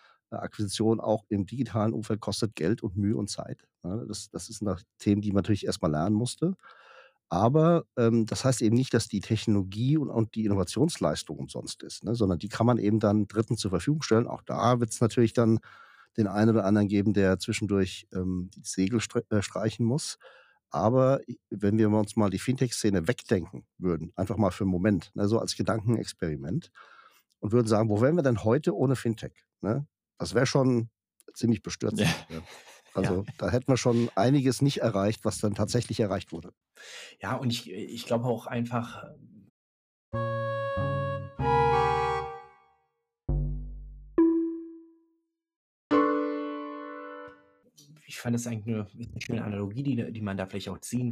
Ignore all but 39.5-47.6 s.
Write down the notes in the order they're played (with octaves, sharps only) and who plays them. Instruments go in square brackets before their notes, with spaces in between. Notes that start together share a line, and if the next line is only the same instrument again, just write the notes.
[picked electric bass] A#2 [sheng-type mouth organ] C#5
[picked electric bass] G2 C#3
[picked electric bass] D2 C3 [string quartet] A#4 G#5 B5
[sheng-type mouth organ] G4 C#6
[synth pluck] G1
E4
[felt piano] D4 A4 B4 C6 C#6